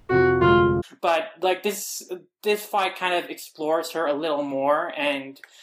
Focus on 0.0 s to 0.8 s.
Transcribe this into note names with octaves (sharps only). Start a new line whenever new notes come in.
F2 C3 F3 F#4
G1 F2 C3 F3 G#3 F4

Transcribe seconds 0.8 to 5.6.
but like this this fight kind of explores her a little more and